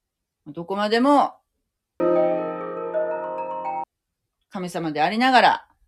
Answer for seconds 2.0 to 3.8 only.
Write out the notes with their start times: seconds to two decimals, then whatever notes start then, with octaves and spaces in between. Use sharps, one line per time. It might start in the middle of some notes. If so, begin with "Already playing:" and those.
Already playing: F3 C4 D#4
2.16 D#5 G5
2.30 G#4
2.38 A#4
2.61 G#4
2.77 A#4
2.94 C5 D#5
3.11 A#5
3.24 C6
3.38 A#5
3.51 C6
3.65 G5 A#5